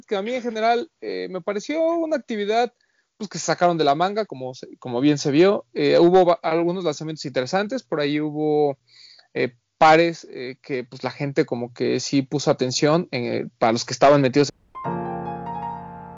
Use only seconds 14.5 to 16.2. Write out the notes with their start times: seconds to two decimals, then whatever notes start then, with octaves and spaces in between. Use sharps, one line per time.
14.75 C6
14.84 F2 C#3 F3 A#3 A#5
15.05 G5
15.25 G#5
15.46 A#5
15.54 G#5
15.62 A#5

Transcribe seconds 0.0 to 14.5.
que a mí en general eh, me pareció una actividad pues, que se sacaron de la manga, como, como bien se vio. Eh, hubo algunos lanzamientos interesantes, por ahí hubo eh, pares eh, que pues la gente como que sí puso atención eh, para los que estaban metidos